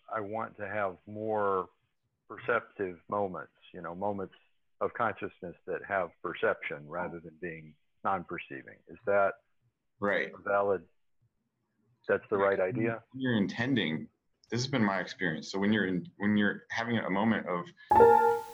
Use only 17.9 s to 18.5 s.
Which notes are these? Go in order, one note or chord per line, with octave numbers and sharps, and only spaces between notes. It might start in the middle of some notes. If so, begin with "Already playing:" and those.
A#4 G#5 A5